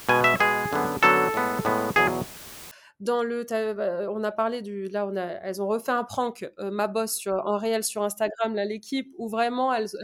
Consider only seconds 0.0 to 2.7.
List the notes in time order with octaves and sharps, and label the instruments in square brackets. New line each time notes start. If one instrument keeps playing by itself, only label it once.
[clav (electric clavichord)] B2 G#3 B3 G#5
E5
B2 G#3 B3 G#4
F#2 D3 F#3 B3
F#2 D3 F#3 B3 A4
A2 G#3 B3
A2 G#3 B3
E2 B2 F#3 G#4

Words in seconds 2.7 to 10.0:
dans le, bah, on a parlé du, là, elles ont refait un prank, euh, ma boss en réel sur Instagram, là, l'équipe, où vraiment elles,